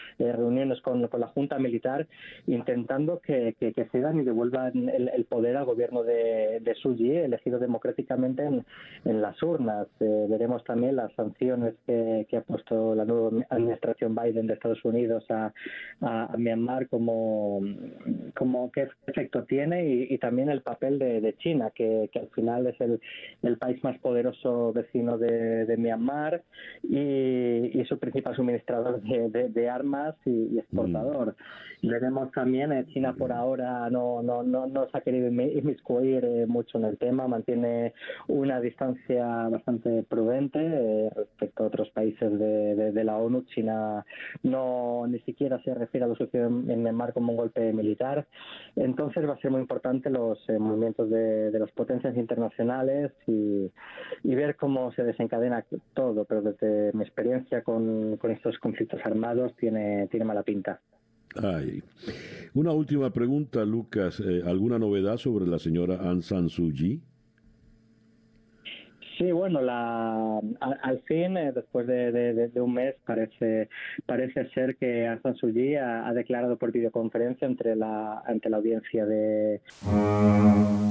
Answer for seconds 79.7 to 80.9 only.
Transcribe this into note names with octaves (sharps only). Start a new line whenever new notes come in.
G#2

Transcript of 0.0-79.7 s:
reuniones con, la junta militar, intentando que, que, que cedan y devuelvan el, poder al gobierno de Suji, elegido democráticamente en, las urnas. Eh, veremos también las sanciones que, ha puesto la nueva administración Biden de Estados Unidos a, Myanmar, como, como qué efecto tiene y, también el papel de, China, que, al final es el, país más poderoso vecino de, Myanmar y, su principal suministrador de, armas y, exportador. Mm. Veremos también, eh, China por ahora no, no, no, no se ha querido inmiscuir eh, mucho en el tema, mantiene una distancia bastante prudente eh, respecto a otros países de, la ONU. China no ni siquiera se refiere a lo sucedido en Myanmar como un golpe militar. Entonces va a ser muy importante los eh, movimientos de, las potencias internacionales y, ver cómo se desencadena todo, pero desde mi experiencia con, con estos conflictos armados tiene, tiene mala pinta. Ay. Una última pregunta, Lucas. Eh, ¿Alguna novedad sobre la señora Aung San Suu Kyi? Sí, bueno, la, al, fin, eh, después de, un mes, parece parece ser que Aung Suu ha, declarado por videoconferencia entre la, ante la audiencia de,